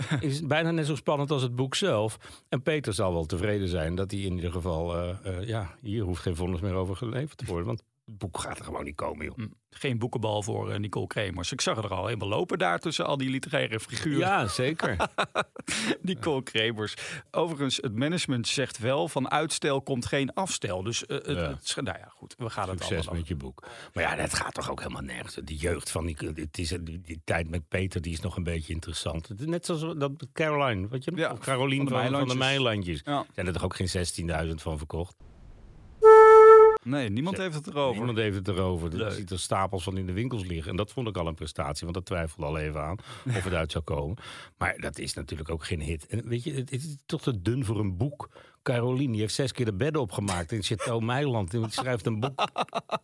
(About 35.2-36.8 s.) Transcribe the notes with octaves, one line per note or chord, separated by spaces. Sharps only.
A4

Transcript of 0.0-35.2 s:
is bijna net zo spannend als het boek zelf. En Peter zal wel tevreden zijn dat hij in ieder geval... eh, eh, ja, hier hoeft geen vonnis meer over geleverd te worden... want het boek gaat er gewoon niet komen, joh. Geen boekenbal voor eh, Nicole Kremers. Ik zag er al helemaal lopen daar tussen al die literaire figuren. Ja, zeker. Nicole Kremers. Overigens, het management zegt wel van uitstel komt geen afstel. Dus eh, het, Ja. het is- nou ja, goed. We gaan het allemaal met je boek. Maar ja, dat gaat toch ook helemaal nergens. De jeugd van die, het is, die, die tijd met Peter, die is nog een beetje interessant. Net zoals dat Caroline, wat je nog? Ja, Of Caroline van de van, van de Meilandjes. Ja. Zijn er toch ook geen 16.000 van verkocht?